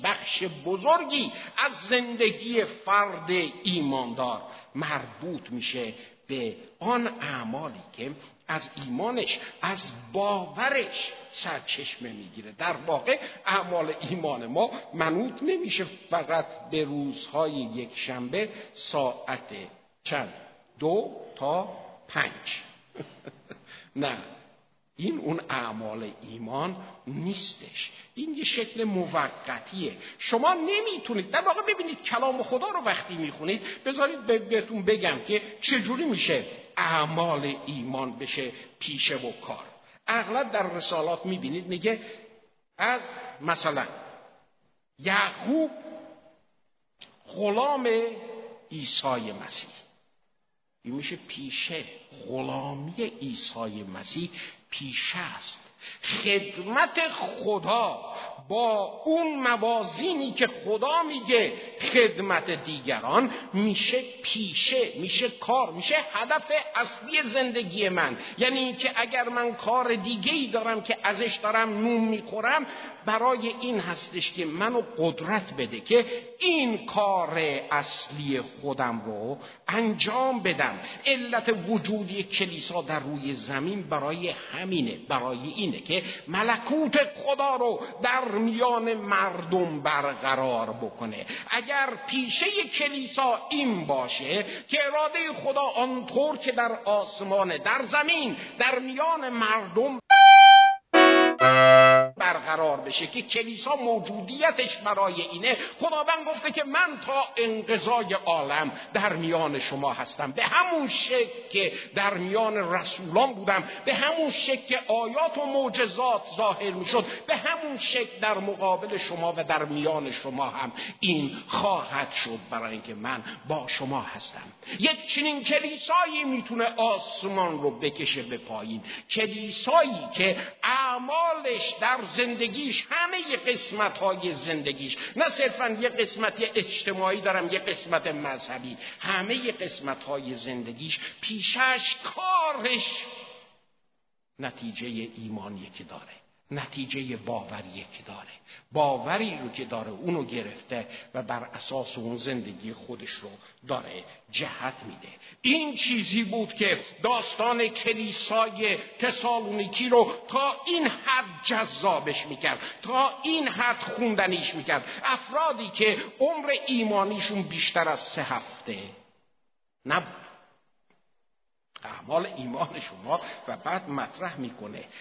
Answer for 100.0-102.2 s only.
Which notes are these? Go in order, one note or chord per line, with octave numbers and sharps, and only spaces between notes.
G5
B3 C#4 E4 F#4
C3 E5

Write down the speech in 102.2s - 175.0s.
برقرار بشه که کلیسا موجودیتش برای اینه. خداوند گفته که من تا انقضای عالم در میان شما هستم. به همون شکل که در میان رسولان بودم به همون شکل که آیات و معجزات ظاهر می‌شد به همون شکل در مقابل شما و در میان شما هم این خواهد شد برای اینکه من با شما هستم. یک چنین کلیسایی می‌تونه آسمان رو بکشه به پایین. کلیسایی که اعمالش در زندگیش همه قسمت های زندگیش نه صرفا یه قسمتی اجتماعی دارم یه قسمت مذهبی همه قسمت های زندگیش پیشش کارش نتیجه ایمانی که داره. نتیجه باوری که داره. باوری رو که داره اونو گرفته و بر اساس اون زندگی خودش رو داره جهت میده. این چیزی بود که داستان کلیسای تسالونیکی رو تا این حد جذابش می‌کرد تا این حد خوندنیش می‌کرد. افرادی که عمر ایمانیشون بیشتر از سه هفته نبود. اعمال ایمان شما و بعد مطرح می‌کنه.